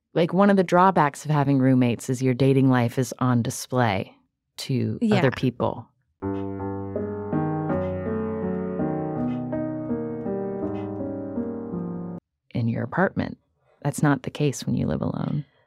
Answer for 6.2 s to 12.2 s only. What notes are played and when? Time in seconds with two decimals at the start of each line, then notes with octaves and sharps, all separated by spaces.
6.22 G2
6.59 G2
6.96 G#3
7.33 D#3
7.69 F#2
8.06 A3
8.42 F#3
8.79 D#3
9.16 B2
9.52 D#4
9.89 A#3
10.26 G3
10.62 G#2
10.99 C#4
11.36 A#3
11.72 F3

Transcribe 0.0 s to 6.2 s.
Like one of the drawbacks of having roommates is your dating life is on display to yeah. other people